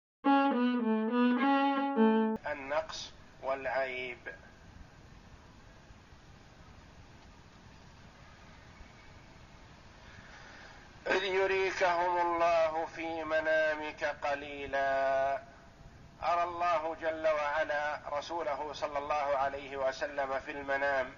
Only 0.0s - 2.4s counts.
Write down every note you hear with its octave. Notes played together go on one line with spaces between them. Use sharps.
C#4
B3
A3
B3
C#4
A3